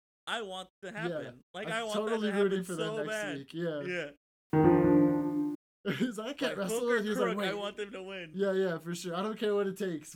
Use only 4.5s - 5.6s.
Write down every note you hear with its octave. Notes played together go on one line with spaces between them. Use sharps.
D#3
F3 D4
D4